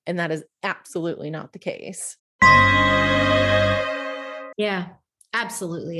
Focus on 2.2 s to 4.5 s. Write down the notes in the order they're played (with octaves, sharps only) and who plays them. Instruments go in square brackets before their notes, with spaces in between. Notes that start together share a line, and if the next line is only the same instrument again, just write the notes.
[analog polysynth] G1 G#6 A#6 [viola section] C#4 C5 D#5 [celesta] C6 [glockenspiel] B6